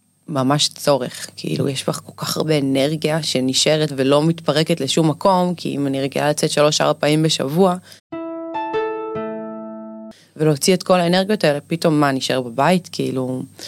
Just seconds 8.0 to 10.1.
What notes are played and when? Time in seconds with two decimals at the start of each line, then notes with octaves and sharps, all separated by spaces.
8.12 E4
8.54 A5
8.73 A4
9.15 A3